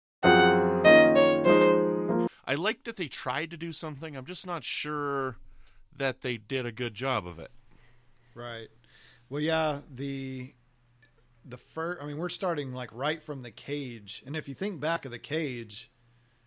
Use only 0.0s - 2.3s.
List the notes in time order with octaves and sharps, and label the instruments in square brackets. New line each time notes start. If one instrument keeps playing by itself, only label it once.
[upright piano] F#2 F3 C4 F4 G#4 [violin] F#5
[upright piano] D#3 A#3 C#4 F4 [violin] D#5
[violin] C#5
[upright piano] F3 G#3 D#4 G#4 [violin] C5
[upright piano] F3 A#3 F4